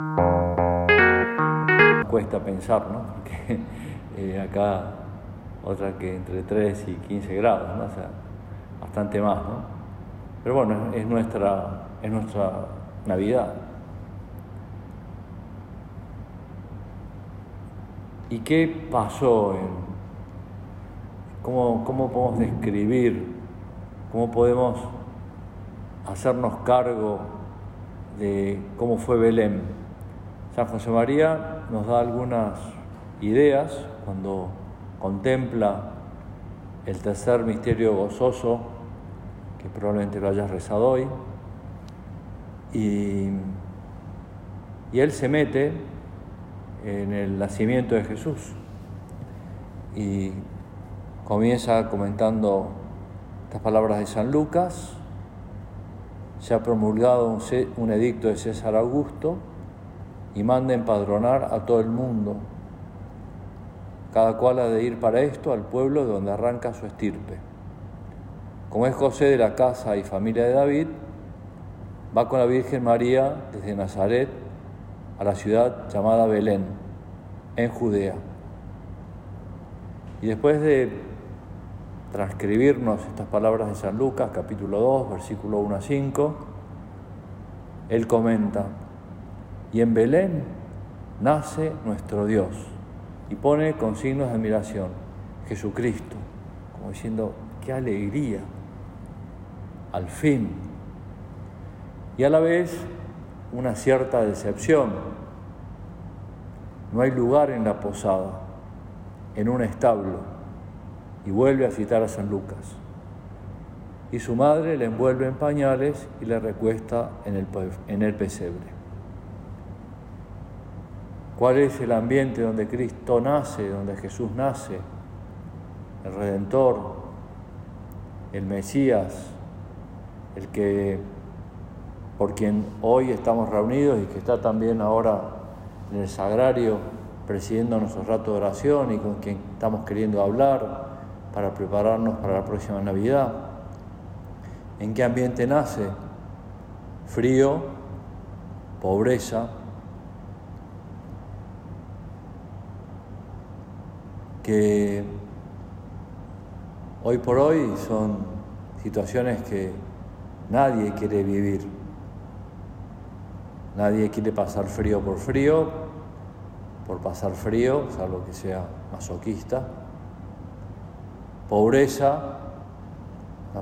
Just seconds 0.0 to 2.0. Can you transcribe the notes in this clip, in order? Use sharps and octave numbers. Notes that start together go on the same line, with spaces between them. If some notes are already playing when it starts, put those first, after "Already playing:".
Already playing: D#3
F2
F2
G#4
A#3 F#4
D#3
F#4
A#3 G#4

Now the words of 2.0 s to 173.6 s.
cuesta pensar, ¿no? Porque eh, acá otra que entre 3 y 15 grados, ¿no? O sea, bastante más, ¿no? Pero bueno, es nuestra, es nuestra Navidad. ¿Y qué pasó? En, cómo, ¿Cómo podemos describir, cómo podemos hacernos cargo de cómo fue Belén? San José María nos da algunas ideas cuando contempla el tercer misterio gozoso que probablemente lo hayas rezado hoy. Y, él se mete en el nacimiento de Jesús y comienza comentando estas palabras de San Lucas. Se ha promulgado un, edicto de César Augusto y manda empadronar a todo el mundo. Cada cual ha de ir para esto al pueblo de donde arranca su estirpe. Como es José de la casa y familia de David, va con la Virgen María desde Nazaret a la ciudad llamada Belén, en Judea. Y después de transcribirnos estas palabras de San Lucas, capítulo 2, versículo 1 a 5, él comenta, y en Belén nace nuestro Dios, y pone con signos de admiración, Jesucristo, como diciendo, qué alegría al fin, y a la vez una cierta decepción. No hay lugar en la posada, en un establo, y vuelve a citar a San Lucas. Y su madre le envuelve en pañales y le recuesta en el, en el pesebre. ¿Cuál es el ambiente donde Cristo nace, donde Jesús nace? El Redentor, el Mesías, el que por quien hoy estamos reunidos y que está también ahora en el sagrario presidiendo nuestro rato de oración y con quien estamos queriendo hablar para prepararnos para la próxima Navidad. ¿En qué ambiente nace? Frío, pobreza, que hoy por hoy son situaciones que nadie quiere vivir. Nadie quiere pasar frío por frío, por pasar frío, salvo que sea masoquista. Pobreza, una